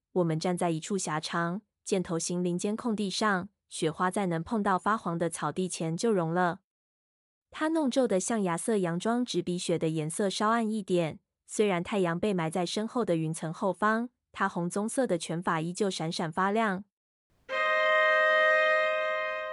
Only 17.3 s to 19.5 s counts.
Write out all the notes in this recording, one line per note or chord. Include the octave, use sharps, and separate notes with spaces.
C5 D#5